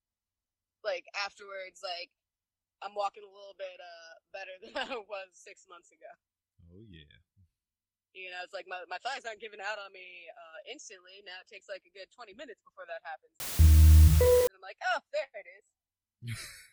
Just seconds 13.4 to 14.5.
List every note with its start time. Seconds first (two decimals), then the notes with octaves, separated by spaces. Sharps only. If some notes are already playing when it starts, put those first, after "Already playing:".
13.59 D#2
14.21 B4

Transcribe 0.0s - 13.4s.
like afterwards, like I'm walking a little bit uh better than I was six months ago. Oh yeah. You know, it's like my, my thighs aren't giving out on me uh, instantly. Now it takes like a good 20 minutes before that happens.